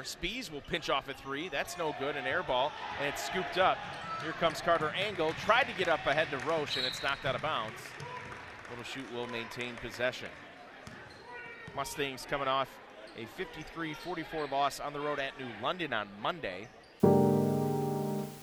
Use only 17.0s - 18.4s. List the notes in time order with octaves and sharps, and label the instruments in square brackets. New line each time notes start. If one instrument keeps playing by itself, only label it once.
[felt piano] G#2 D3 A#3 G4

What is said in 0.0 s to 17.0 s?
Spees will pinch off a three. That's no good. An air ball, and it's scooped up. Here comes Carter Engel. Tried to get up ahead to Roche, and it's knocked out of bounds. Little Chute will maintain possession. Mustangs coming off a 53-44 loss on the road at New London on Monday.